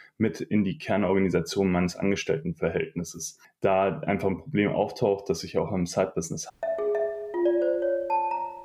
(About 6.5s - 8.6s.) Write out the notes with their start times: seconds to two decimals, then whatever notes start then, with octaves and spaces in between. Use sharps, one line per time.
6.63 E5
6.78 G#4
6.95 E5
7.34 F4
7.45 D5
7.62 C5
7.82 C#5
8.10 A5
8.31 A#5